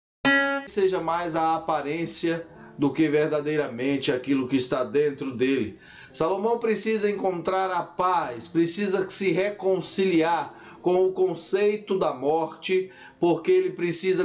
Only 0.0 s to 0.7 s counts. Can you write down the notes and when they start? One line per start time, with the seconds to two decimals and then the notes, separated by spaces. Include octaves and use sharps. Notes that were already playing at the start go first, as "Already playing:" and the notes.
0.25 C#4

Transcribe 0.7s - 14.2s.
seja mais a aparência do que verdadeiramente aquilo que está dentro dele. Salomão precisa encontrar a paz, precisa se reconciliar com o conceito da morte, porque ele precisa